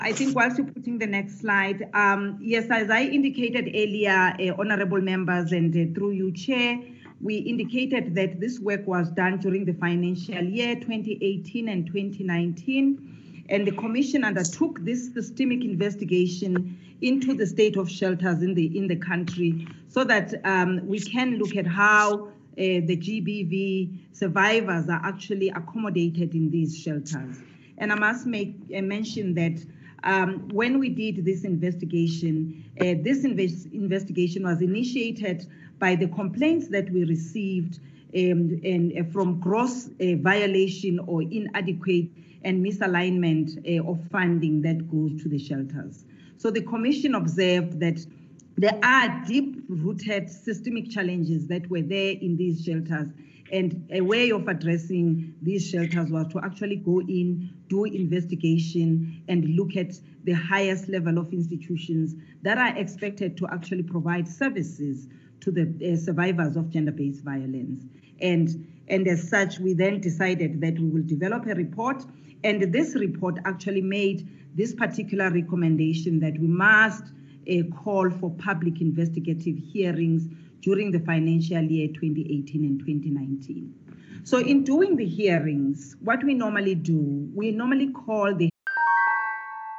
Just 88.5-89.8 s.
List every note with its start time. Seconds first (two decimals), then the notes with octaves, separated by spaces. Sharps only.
88.67 G6
88.77 A#5
88.87 C#6
88.97 B6
89.07 A5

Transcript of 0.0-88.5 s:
I think whilst you're putting the next slide, um, yes, as I indicated earlier, uh, honorable members, and uh, through you, Chair, we indicated that this work was done during the financial year 2018 and 2019, and the Commission undertook this systemic investigation into the state of shelters in the in the country, so that um, we can look at how uh, the GBV survivors are actually accommodated in these shelters. And I must make uh, mention that um, when we did this investigation, uh, this invest investigation was initiated by the complaints that we received um, and, uh, from gross uh, violation or inadequate and misalignment of funding that goes to the shelters. So the commission observed that there are deep rooted systemic challenges that were there in these shelters and a way of addressing these shelters was to actually go in, do investigation, and look at the highest level of institutions that are expected to actually provide services to the uh, survivors of gender-based violence. And, and as such, we then decided that we will develop a report. And this report actually made this particular recommendation that we must uh, call for public investigative hearings during the financial year 2018 and 2019. So, in doing the hearings, what we normally do, we normally call the